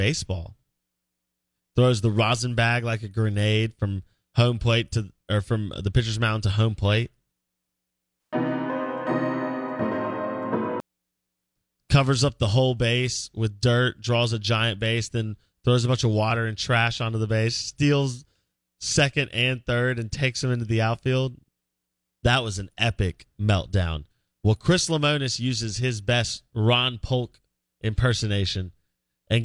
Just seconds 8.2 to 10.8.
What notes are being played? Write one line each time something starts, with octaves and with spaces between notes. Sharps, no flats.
C3 E3 B3 D#4 D#5
C5
C3 E3 B3 D#4 D#5
A2 F#3 A3 C4 D#4 D#5
C5
D#5
A2 F#3 A3 C4 D#4 B4